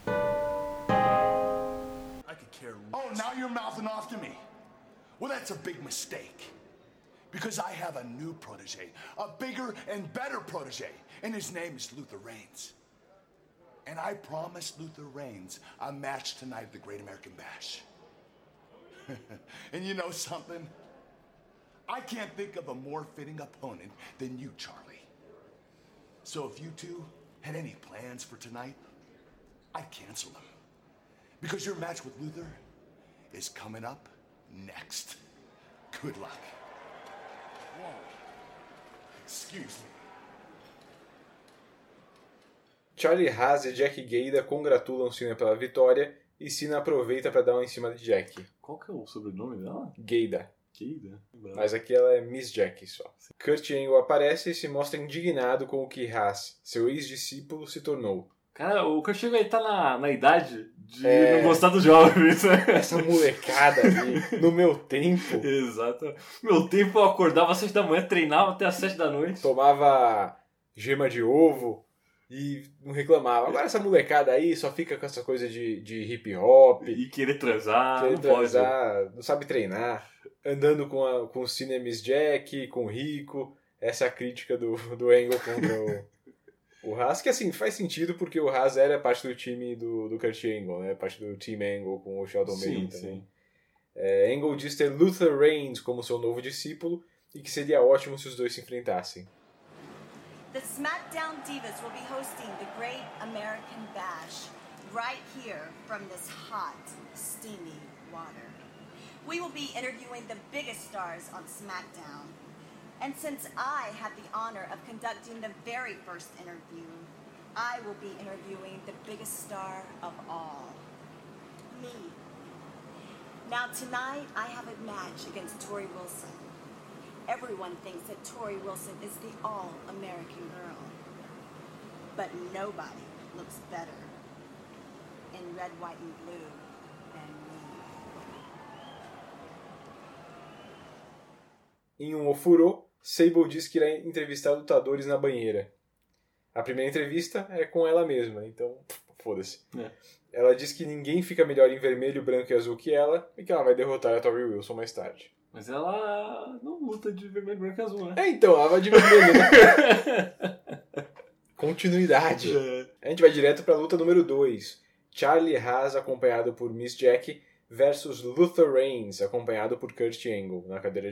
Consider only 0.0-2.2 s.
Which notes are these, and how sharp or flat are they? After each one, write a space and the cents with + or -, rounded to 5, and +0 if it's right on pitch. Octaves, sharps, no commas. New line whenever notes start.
D4 +0 B4 +0
C4 +0 G#4 +0 D#5 +0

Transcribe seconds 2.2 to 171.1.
I could care less. Oh, now you're mouthing off to me. Well, that's a big mistake. Because I have a new protege, a bigger and better protege, and his name is Luther Reigns. And I promised Luther Reigns a match tonight at the Great American Bash. and you know something? I can't think of a more fitting opponent than you, Charlie. So if you two had any plans for tonight, I'd cancel them. Because your match with Luther is coming up next. Good luck. Whoa. Excuse me. Charlie Haas e Jack Gayda congratulam Cena pela vitória e Cena aproveita para dar uma em cima de Jack. Qual que é o sobrenome dela? Gayda. Keida? Mas aqui ela é Miss Jack só. Kurt Angle aparece e se mostra indignado com o que Haas, seu ex-discípulo, se tornou. Cara, o Kurt Angle aí tá na, na idade de É. não gostar dos jovens. né? Essa molecada ali, no meu tempo, Exato. Meu tempo eu acordava às 6 da manhã, treinava até às 7 da noite. tomava gema de ovo e não reclamava. Agora essa molecada aí só fica com essa coisa de, de hip hop, E querer transar, querer não pode. transar, não sabe treinar, andando com, a, com o Cine Miss Jack, com o Rico. Essa é a crítica do, do Angle contra o, o Haas, que assim, faz sentido porque o Haas era parte do time do, do Kurt Angle, né? Parte do Team Angle com o Sheldon sim. também. É, Angle diz ter Luther Reigns como seu novo discípulo e que seria ótimo se os dois se enfrentassem. The SmackDown Divas will be hosting the Great American Bash right here from this hot, steamy water. We will be interviewing the biggest stars on SmackDown. And since I had the honor of conducting the very first interview, I will be interviewing the biggest star of all me. Now, tonight I have a match against Tori Wilson. Everyone thinks that Tori Wilson is the all American girl. But nobody looks better in red, white, and blue Em um ofurô, Sable diz que irá entrevistar lutadores na banheira. A primeira entrevista é com ela mesma, então foda-se. É. Ela diz que ninguém fica melhor em vermelho, branco e azul que ela e que ela vai derrotar a Tori Wilson mais tarde. Mas ela não luta de vermelho, branco e azul, né? É, então, ela vai de vermelho, né? Continuidade. É. A gente vai direto pra luta número 2. Charlie Haas, acompanhado por Miss Jack, versus Luther Reigns, acompanhado por Kurt Angle, na cadeira